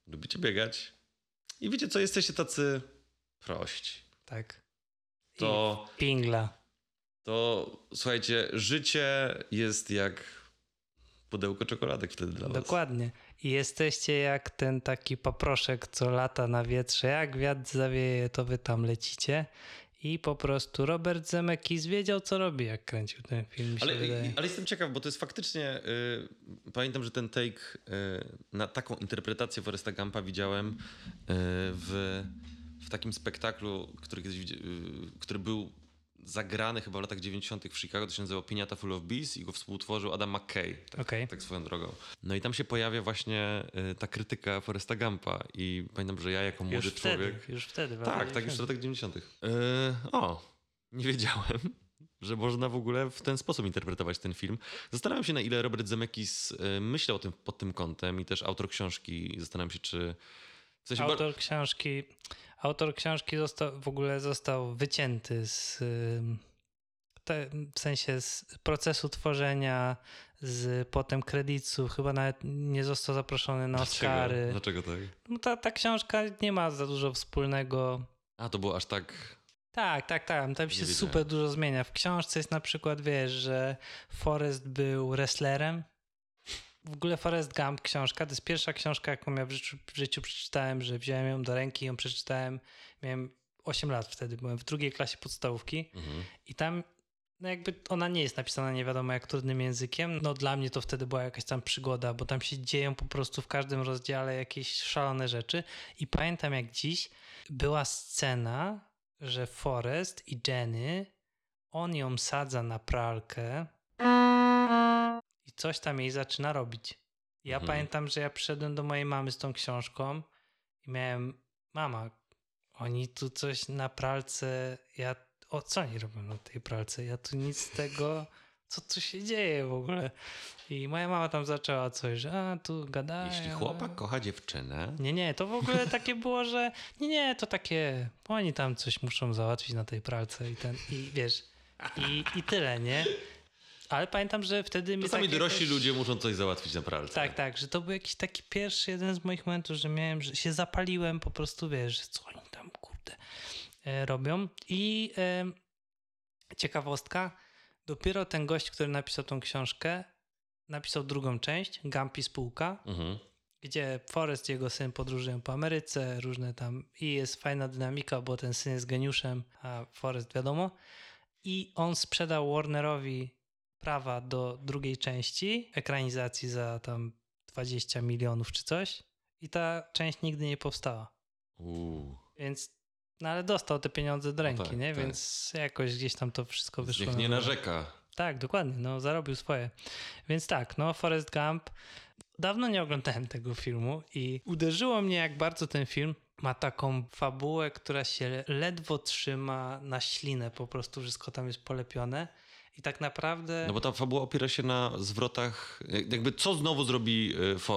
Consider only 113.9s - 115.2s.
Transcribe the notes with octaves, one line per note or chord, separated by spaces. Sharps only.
B3
A#3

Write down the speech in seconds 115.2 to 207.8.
i coś tam jej zaczyna robić. Ja Mhm. pamiętam, że ja przyszedłem do mojej mamy z tą książką i miałem, mama, oni tu coś na pralce, ja, o co oni robią na tej pralce? Ja tu nic z tego, co tu się dzieje w ogóle? I moja mama tam zaczęła coś, że a, tu gadają. Jeśli chłopak kocha dziewczynę... Nie, nie, to w ogóle takie było, że nie, nie, to takie, oni tam coś muszą załatwić na tej pralce i ten, i wiesz, i, i tyle, nie? Ale pamiętam, że wtedy mi Czasami takie dorośli też- ludzie muszą coś załatwić na pralce. Tak, tak, że to był jakiś taki pierwszy, jeden z moich momentów, że miałem, że się zapaliłem po prostu, wiesz, że co oni tam, kurde, e, robią. I e, ciekawostka, dopiero ten gość, który napisał tą książkę, napisał drugą część, Gampi Spółka, Mhm. gdzie Forrest i jego syn podróżują po Ameryce, różne tam i jest fajna dynamika, bo ten syn jest geniuszem, a Forrest wiadomo. I on sprzedał Warnerowi prawa do drugiej części ekranizacji za tam 20 milionów czy coś i ta część nigdy nie powstała. Uuu. Więc no ale dostał te pieniądze do ręki, tak, nie? tak. Więc jakoś gdzieś tam to wszystko wyszło. Niech nie narzeka. Tak, dokładnie, no zarobił swoje. Więc tak, no Forrest Gump. Dawno nie oglądałem tego filmu i uderzyło mnie, jak bardzo ten film ma taką fabułę, która się ledwo trzyma na ślinę, po prostu wszystko tam jest polepione. I tak naprawdę. No bo ta fabuła opiera się na zwrotach, jak- jakby co znowu zrobi y, Fo